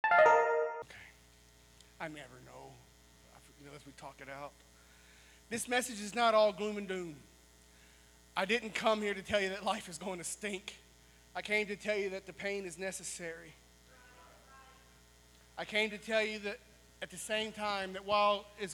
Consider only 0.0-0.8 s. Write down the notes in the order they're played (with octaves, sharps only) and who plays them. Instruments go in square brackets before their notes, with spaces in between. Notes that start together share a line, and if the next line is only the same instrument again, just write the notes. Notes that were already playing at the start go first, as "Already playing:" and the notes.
[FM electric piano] A5
F5
D#5
A#4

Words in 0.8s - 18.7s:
okay. I never know, as we talk it out. This message is not all gloom and doom. I didn't come here to tell you that life is going to stink. I came to tell you that the pain is necessary. I came to tell you that at the same time that while it's